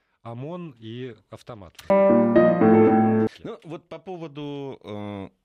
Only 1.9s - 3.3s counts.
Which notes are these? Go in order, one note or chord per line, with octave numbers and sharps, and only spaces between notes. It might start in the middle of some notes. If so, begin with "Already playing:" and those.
Already playing: G3
A#2
F3 D#5
A2
A4
A2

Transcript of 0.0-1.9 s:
ОМОН и автомат.